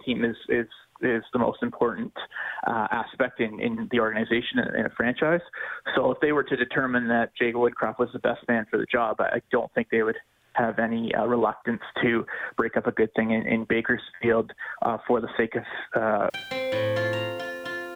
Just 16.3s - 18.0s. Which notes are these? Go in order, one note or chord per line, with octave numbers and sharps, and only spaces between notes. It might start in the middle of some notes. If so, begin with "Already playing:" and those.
G5
C4
A2
F4
A#5
F4
F4